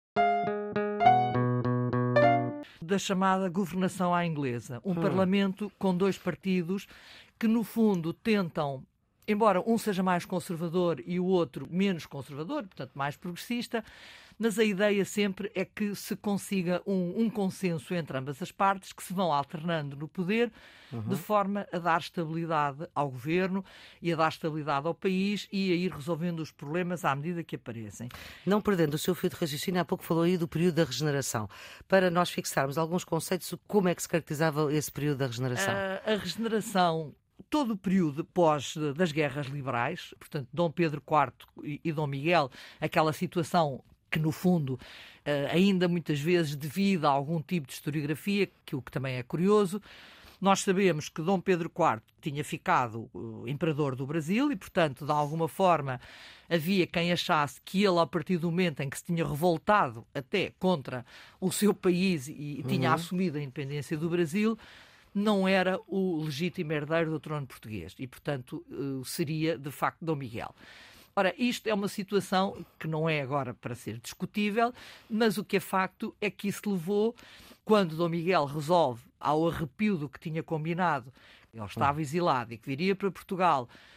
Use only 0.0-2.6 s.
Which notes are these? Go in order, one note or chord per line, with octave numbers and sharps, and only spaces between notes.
G#3 F5
G#3
G#3
F5
B2 F#5
B2
B2
B2
D5
D4 F5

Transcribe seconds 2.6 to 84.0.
da chamada governação à inglesa. Um hum. parlamento com dois partidos que, no fundo, tentam embora um seja mais conservador e o outro menos conservador, portanto mais progressista, mas a ideia sempre é que se consiga um, um consenso entre ambas as partes, que se vão alternando no poder, uhum. de forma a dar estabilidade ao governo e a dar estabilidade ao país e a ir resolvendo os problemas à medida que aparecem. Não perdendo o seu fio de raciocínio, há pouco falou aí do período da regeneração. Para nós fixarmos alguns conceitos, como é que se caracterizava esse período da regeneração? a, a regeneração todo o período pós das guerras liberais, portanto, Dom Pedro IV e Dom Miguel, aquela situação que no fundo ainda muitas vezes devido a algum tipo de historiografia, que o que também é curioso, nós sabemos que Dom Pedro IV tinha ficado imperador do Brasil e, portanto, de alguma forma havia quem achasse que ele, a partir do momento em que se tinha revoltado até contra o seu país e uhum. tinha assumido a independência do Brasil, não era o legítimo herdeiro do trono português e, portanto, eh, seria de facto Dom Miguel. Ora, isto é uma situação que não é agora para ser discutível, mas o que é facto é que isso levou, quando Dom Miguel resolve, ao arrepio do que tinha combinado, ele estava exilado e que viria para Portugal